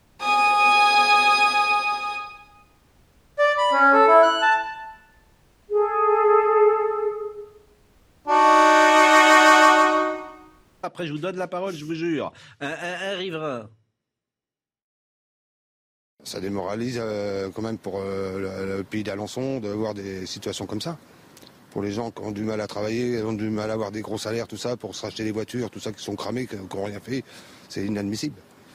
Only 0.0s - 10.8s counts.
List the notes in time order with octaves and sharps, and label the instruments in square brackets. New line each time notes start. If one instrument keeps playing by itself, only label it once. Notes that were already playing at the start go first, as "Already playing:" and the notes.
[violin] G#5 D#6
[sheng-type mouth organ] D5
B5
C#4
A4
E4
F#6
A5
[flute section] G#4 A4
[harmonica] D4 D#4 F#4